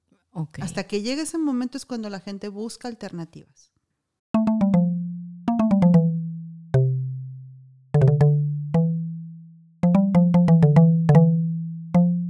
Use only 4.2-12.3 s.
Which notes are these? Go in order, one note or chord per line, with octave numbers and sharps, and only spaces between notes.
A3
A3
G3
F3
A#3
A3
G3
F3
E3
C3
D3
C3
D3
D3
E3
F3
G3
F3
F3
E3
D3
E3
D3
E3
F3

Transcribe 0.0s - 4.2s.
Hasta que llegue ese momento es cuando la gente busca alternativas.